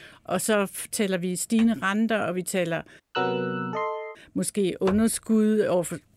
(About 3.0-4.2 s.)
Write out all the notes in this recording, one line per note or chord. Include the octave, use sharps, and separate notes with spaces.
C3 F#3 B3 A#4 E6 F#6
A4 D#5 C6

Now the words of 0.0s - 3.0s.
Og så taler vi stigende renter, og vi taler